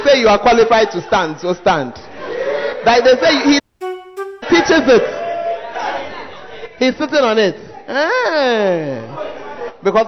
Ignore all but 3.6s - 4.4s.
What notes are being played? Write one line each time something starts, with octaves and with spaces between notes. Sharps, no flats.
F#4
G4